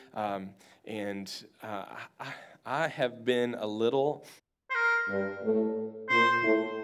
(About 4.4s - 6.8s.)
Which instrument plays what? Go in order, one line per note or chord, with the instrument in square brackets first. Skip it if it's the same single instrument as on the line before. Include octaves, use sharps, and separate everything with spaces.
[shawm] C5
A#4
[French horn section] G2 G3
A2 A3
[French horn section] A#2 A#3 [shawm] C5
[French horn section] A2 A3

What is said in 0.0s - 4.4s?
Um, and uh, I, I, have been a little